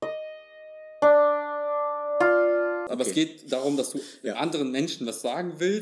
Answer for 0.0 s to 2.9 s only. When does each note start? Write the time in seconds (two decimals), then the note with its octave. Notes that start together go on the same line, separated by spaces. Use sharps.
0.02 D#5
1.02 D4
2.20 F4